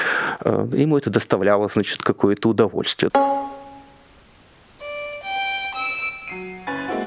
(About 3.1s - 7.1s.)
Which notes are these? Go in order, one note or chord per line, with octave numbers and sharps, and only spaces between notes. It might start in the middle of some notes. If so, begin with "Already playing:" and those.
C#4
D5
G5
E6 D7
F#3 C7 D#7
F#1 C#4 B4 G#5 A6
G#3 A#3 C4 E4 F#4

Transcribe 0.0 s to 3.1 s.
Э, ему это доставляло, значит, какое-то удовольствие.